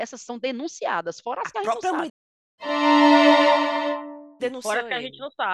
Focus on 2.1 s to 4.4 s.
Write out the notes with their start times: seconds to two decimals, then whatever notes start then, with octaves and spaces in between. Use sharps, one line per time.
2.65 D4 D5 E5 A#5 C6